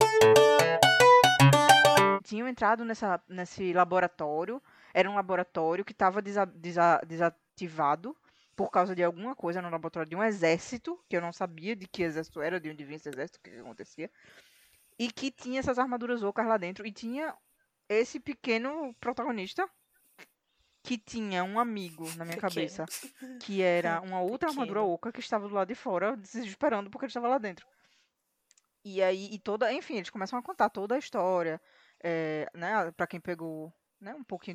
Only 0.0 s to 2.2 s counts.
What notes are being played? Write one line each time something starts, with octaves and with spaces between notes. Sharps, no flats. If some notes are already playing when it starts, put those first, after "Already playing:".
A4
A2
D4
E3
F#5
B4
F#5
C#3
D4
G5
D4
G3